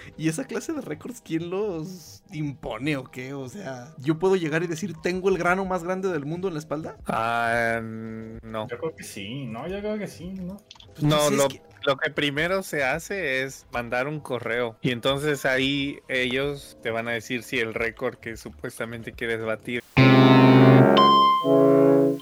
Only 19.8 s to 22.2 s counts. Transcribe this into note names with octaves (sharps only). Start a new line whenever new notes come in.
C#2 F#2 C3
C6
C#3 E3